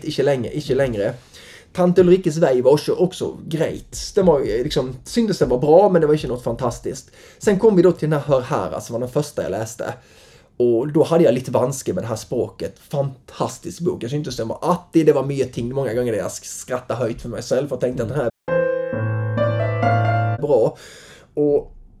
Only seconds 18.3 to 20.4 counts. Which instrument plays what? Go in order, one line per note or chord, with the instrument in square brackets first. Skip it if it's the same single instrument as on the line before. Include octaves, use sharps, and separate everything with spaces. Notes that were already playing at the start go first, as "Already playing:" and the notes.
[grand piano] E3 C5
A2
A2 D5
E5
A2 F5
F5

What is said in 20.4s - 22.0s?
bra. Och